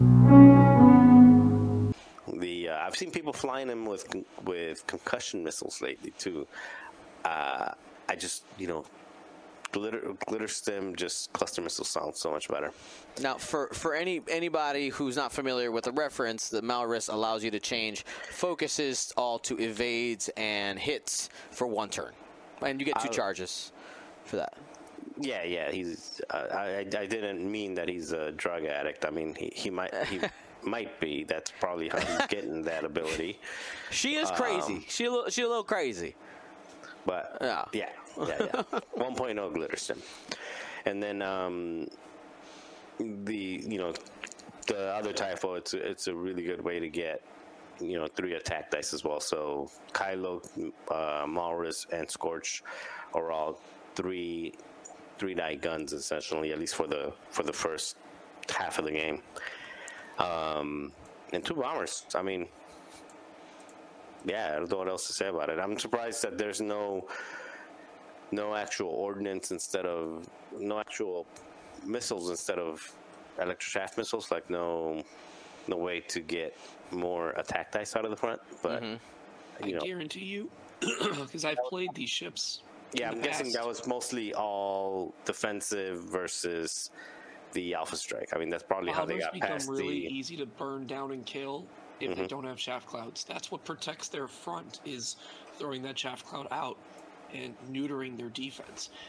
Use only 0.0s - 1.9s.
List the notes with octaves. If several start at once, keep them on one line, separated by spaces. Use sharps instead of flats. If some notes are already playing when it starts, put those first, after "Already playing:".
Already playing: B1 B2
C#4
G#1 G#2 B3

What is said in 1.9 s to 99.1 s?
The uh, I've seen people flying them with with concussion missiles lately too. Uh, I just you know glitter glitter stim just cluster missiles sound so much better Now, for, for any anybody who's not familiar with the reference, the Malarus allows you to change focuses all to evades and hits for one turn, and you get two Uh, charges for that. Yeah, yeah, he's. Uh, I, I I didn't mean that he's a drug addict. I mean he, he might he might be. That's probably how he's getting that ability. She is crazy. she a little, she a little crazy. But Yeah. yeah, yeah, yeah. 1.0 glitter stim, and then um, the you know the other typho. It's a, it's a really good way to get you know three attack dice as well. So Kylo, uh, Malarus, and Scorch are all three three die guns essentially, at least for the for the first half of the game. Um, and two bombers. I mean, yeah, I don't know what else to say about it. I'm surprised that there's no no actual ordnance instead of no actual missiles instead of electrochaff missiles. Like no no way to get more attack dice out of the front. But mm-hmm. I you know, guarantee you, because I've played these ships. yeah, in I'm the guessing past. that was mostly all defensive versus the Alpha Strike. I mean, that's probably how they Bombers got become past really the. Really easy to burn down and kill if they don't have chaff clouds. That's what protects their front is throwing that chaff cloud out and neutering their defense.